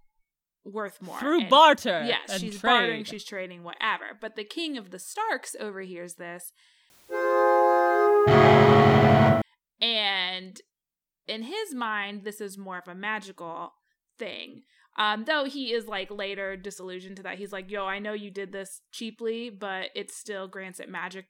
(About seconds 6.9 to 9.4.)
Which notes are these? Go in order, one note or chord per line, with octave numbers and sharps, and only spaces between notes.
F4 G#4 C5
C#2 A2 F#4 E5